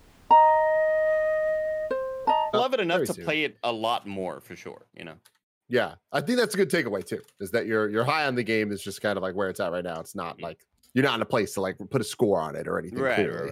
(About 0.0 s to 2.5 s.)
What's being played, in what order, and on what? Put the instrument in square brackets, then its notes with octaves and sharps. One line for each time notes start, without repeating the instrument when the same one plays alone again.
[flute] D#5 [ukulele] A#5
[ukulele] C5
[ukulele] D#5 A5 [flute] A#5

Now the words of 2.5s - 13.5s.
I love it enough to soon. play it a lot more for sure. You know. Yeah, I think that's a good takeaway too. Is that you're you're high on the game is just kind of like where it's at right now. It's not like you're not in a place to like put a score on it or anything. Right, clearly.